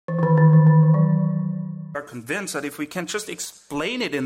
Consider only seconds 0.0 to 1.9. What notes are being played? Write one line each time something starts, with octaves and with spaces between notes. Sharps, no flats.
E3
E3
D#3
D#3
E3
D#3
E3
F#3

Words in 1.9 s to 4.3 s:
are convinced that if we can just explain it in